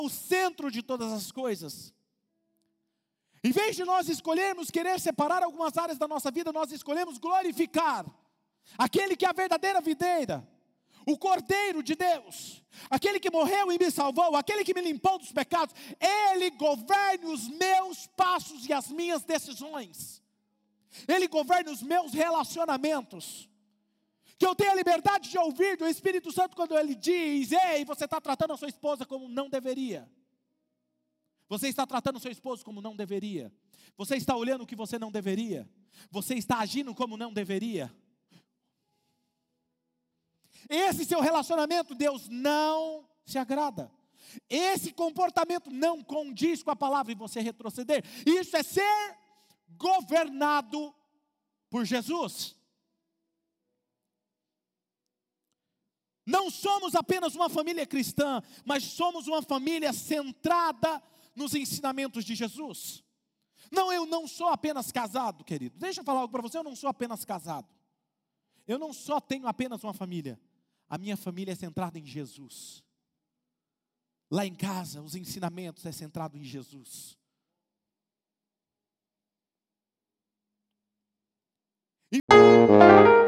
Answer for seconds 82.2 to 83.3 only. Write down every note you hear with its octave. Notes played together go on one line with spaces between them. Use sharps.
A#2 G#4
G#2
F4
G4
G#4
A#4